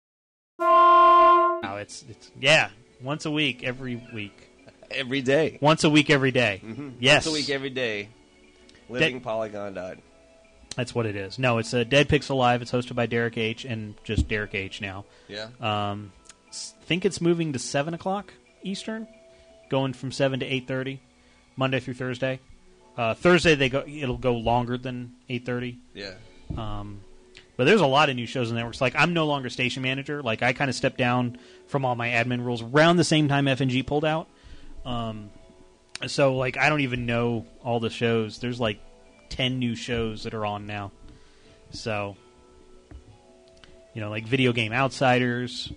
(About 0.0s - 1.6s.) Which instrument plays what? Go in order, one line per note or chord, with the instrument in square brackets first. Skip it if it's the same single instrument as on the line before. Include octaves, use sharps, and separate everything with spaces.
[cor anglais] F4 [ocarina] E5